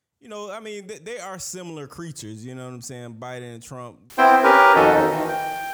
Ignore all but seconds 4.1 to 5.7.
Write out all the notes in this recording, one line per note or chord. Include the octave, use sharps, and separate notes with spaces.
B3 C4 E4 C5 G5
C#4 G4 A#4 B4
F2 B2 D#3 F#4 A4 D#5
D#2 D#4
D#3 E3
G5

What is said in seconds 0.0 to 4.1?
you know, I mean, they are similar creatures. You know what I'm saying? Biden and Trump.